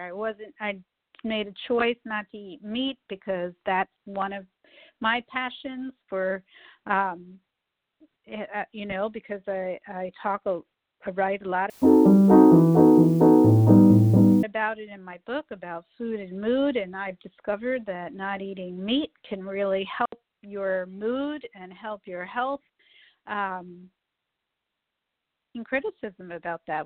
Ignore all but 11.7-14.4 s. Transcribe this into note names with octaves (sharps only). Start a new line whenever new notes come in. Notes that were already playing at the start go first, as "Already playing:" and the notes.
C4 D#4 F#4 A4
G3
C4 D#4 F#4 A4
E3
B3 D#4 F#4 A4
E3
B3 D#4 F#4 A4
A2
G3 B3 D#4
A2
G3 B3 D#4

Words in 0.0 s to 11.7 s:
I wasn't, I made a choice not to eat meat because that's one of my passions for, um, eh, uh, you know, because I, I talk a, I write a lot